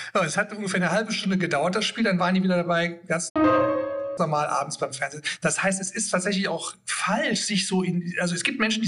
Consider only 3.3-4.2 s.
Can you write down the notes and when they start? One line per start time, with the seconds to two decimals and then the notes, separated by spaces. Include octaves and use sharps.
3.36 D#4
3.44 C5
3.52 C#5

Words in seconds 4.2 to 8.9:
normal abends beim Fernsehen. Das heißt, es ist tatsächlich auch falsch, sich so in, also es gibt Menschen, die